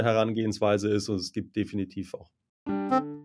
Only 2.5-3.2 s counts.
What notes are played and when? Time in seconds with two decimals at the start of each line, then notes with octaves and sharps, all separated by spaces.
2.66 G3 D4
2.90 D3 C4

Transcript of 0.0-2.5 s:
Herangehensweise ist und es gibt definitiv auch